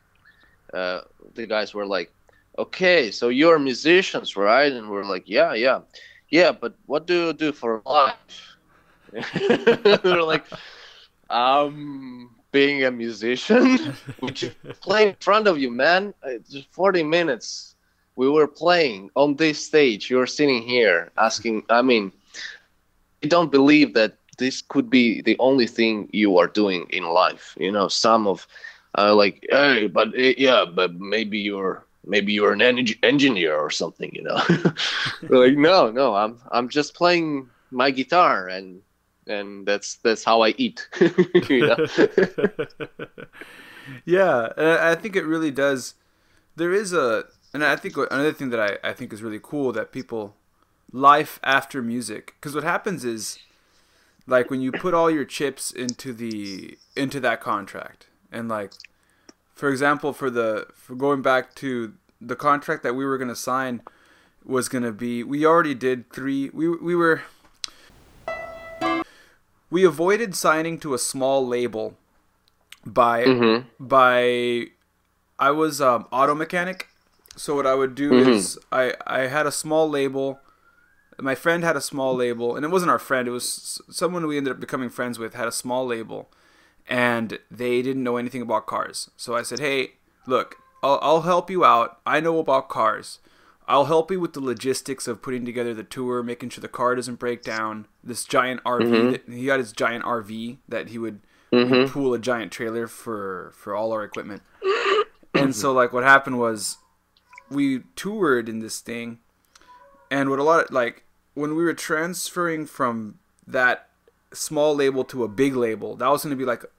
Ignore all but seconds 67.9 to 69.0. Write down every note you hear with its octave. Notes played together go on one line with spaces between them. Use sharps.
E5
E4 C5 F#5 C6 D6